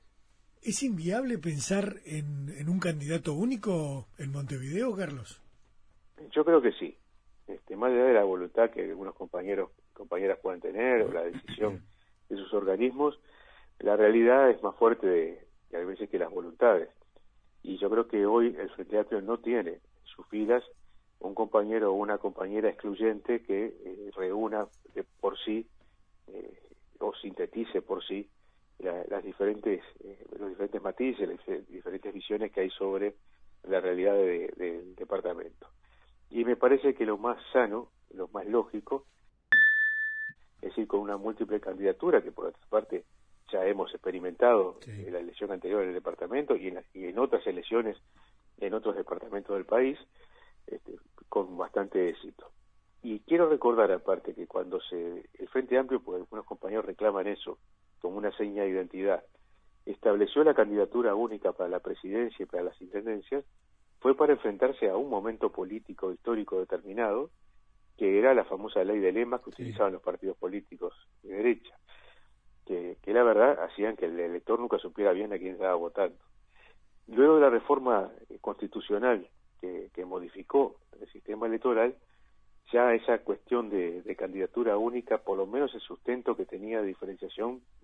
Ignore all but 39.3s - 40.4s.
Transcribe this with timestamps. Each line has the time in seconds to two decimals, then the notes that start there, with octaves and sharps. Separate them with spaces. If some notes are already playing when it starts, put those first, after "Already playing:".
39.52 A6